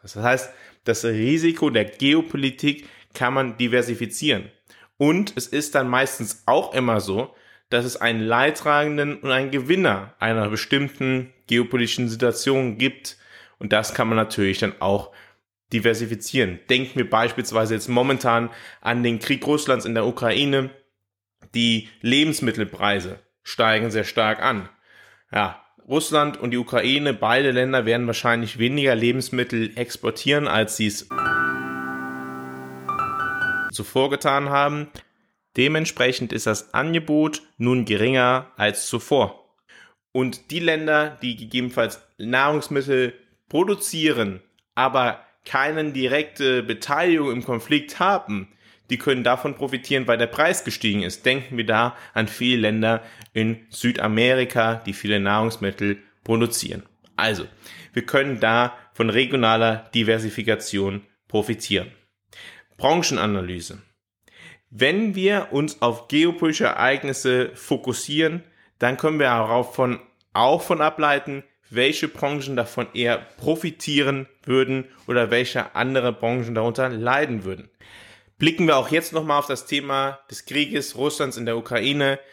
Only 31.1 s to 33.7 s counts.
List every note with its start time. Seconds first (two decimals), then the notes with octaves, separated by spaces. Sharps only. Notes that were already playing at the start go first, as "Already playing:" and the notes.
Already playing: C3 G3 C4 E4 D6
31.18 E6
31.25 F#6
32.89 D6
32.99 E6
33.19 F#6
33.41 F#6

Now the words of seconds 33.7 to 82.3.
zuvor getan haben. Dementsprechend ist das Angebot nun geringer als zuvor. Und die Länder, die gegebenenfalls Nahrungsmittel produzieren, aber keine direkte Beteiligung im Konflikt haben, die können davon profitieren, weil der Preis gestiegen ist. Denken wir da an viele Länder in Südamerika, die viele Nahrungsmittel produzieren. Also, wir können da von regionaler Diversifikation profitieren. Branchenanalyse. Wenn wir uns auf geopolitische Ereignisse fokussieren, dann können wir darauf von, auch von ableiten, welche Branchen davon eher profitieren würden oder welche andere Branchen darunter leiden würden. Blicken wir auch jetzt nochmal auf das Thema des Krieges Russlands in der Ukraine.